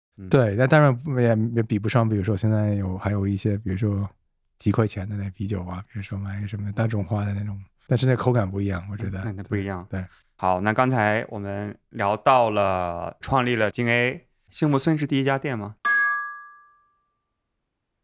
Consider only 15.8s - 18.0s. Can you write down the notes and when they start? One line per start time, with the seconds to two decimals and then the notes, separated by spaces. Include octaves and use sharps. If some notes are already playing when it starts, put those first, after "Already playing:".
15.85 D6 G#6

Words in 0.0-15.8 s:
嗯，对，那当然也也比不上，比如说现在有还有一些，比如说几块钱的那啤酒啊，比如说买什么大众化的那种，但是那口感不一样，我觉得那那不一样。对，好，那刚才我们聊到了创立了京 A，幸福村是第一家店吗？